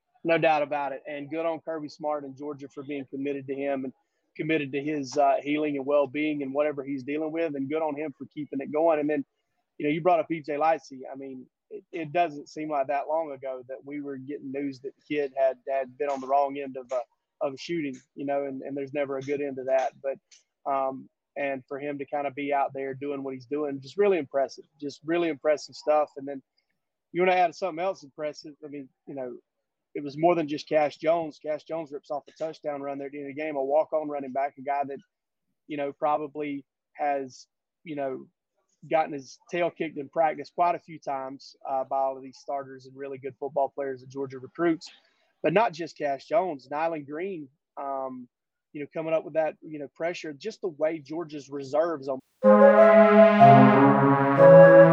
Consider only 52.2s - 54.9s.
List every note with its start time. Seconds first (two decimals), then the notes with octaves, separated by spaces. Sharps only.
52.43 G#3 C5
52.60 C#5
52.76 E5
53.40 C3 F5
53.72 C#3
54.05 C#3
54.36 E3 C#5